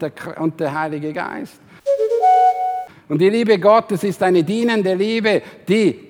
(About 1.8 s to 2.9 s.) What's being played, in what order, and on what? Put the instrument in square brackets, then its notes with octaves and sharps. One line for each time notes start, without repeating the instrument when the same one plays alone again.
[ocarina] C#5
A4
A#4
F#5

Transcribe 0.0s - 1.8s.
der, und der Heilige Geist.